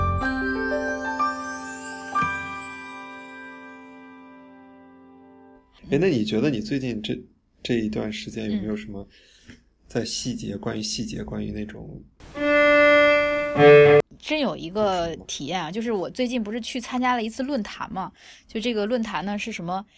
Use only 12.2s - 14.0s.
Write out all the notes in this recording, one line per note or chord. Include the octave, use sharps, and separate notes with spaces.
D4
D3